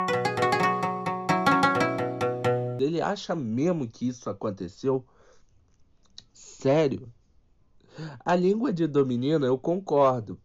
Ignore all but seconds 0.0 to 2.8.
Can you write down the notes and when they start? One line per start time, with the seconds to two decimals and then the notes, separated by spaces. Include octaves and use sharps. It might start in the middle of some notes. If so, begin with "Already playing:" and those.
Already playing: F#3 F#4
0.08 B4
0.13 B2
0.25 G#4
0.37 B2 F#4
0.52 G#4
0.60 F#3 F#4
0.83 F#3
1.06 F#3
1.29 F#3 E4
1.46 F#3 C#4
1.63 C#4
1.75 B2
1.80 E4
1.98 B2
2.21 B2
2.44 B2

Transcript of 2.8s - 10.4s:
Ele acha mesmo que isso aconteceu? Sério? A língua de Dominina, eu concordo.